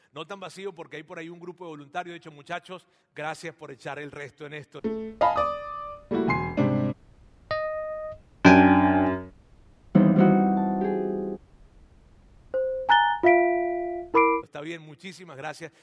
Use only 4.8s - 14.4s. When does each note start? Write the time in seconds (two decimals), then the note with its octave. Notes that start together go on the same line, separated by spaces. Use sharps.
4.84 A3
5.21 D#5 F5 G#5 A5 B5
5.36 D5 D#6
6.11 G3 A3 A#3 E4 F#4
6.28 E1 G#5 C6 C7
6.57 G#2 C3 G3 C4 D4
7.51 D#5
8.45 F#2 D4 G5 G#5
9.94 D#2 E3 G3 B3 C4 D#4
10.16 G3 B3 C4 D#4 E4 F#4
10.57 A5
10.81 G4 G#4
12.54 C5
12.89 G#5 A#5 F#6 A6 G7
13.23 F4 E5 F5 B6 D7
14.14 E4 A#4 B5 D6 C7 D7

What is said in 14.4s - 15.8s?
Está bien, muchísimas gracias.